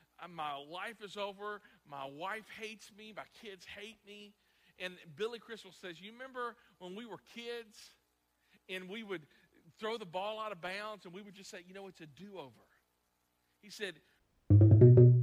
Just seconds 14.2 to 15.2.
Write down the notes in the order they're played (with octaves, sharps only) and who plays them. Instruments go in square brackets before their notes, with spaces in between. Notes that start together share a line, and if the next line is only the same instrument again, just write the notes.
[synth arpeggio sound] G#2
A2
A2
B2
B2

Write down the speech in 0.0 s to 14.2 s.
uh, "My life is over. My wife hates me. My kids hate me." And Billy Crystal says, "You remember when we were kids, and we would throw the ball out of bounds, and we would just say, you know, it's a do-over." He said,